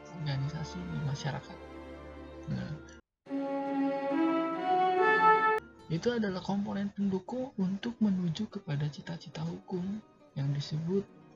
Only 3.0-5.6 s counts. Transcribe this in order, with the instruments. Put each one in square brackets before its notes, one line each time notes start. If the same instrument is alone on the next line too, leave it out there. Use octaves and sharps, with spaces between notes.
[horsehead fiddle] C#4
C#4
E4
F#4
A4